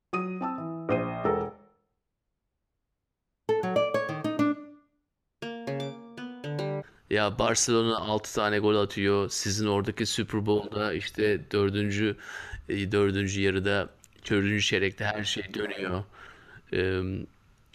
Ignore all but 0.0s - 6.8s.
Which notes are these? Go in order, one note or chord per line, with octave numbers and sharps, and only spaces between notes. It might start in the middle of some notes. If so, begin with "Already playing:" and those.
F#3 D#6 D#7
C4 A5 E6
E3
A#1 C5 D#7
E1 A4 A#4
A4
F#3
D5
C#5
D#3
D#4
D4
A#3
C#3
D6
B3
D3
G3